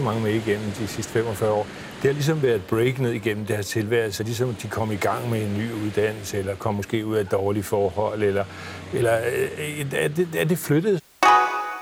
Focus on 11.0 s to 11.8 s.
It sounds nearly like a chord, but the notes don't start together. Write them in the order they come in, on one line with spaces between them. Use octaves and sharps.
F#4 G#4 B4